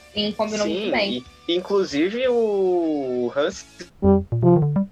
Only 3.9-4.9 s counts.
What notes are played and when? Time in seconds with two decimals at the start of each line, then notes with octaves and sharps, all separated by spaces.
4.03 F2 G3
4.32 A#2
4.43 C3 F3
4.56 D#3
4.62 D3
4.76 G3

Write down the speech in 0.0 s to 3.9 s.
E combinou muito bem. e, inclusive o Hans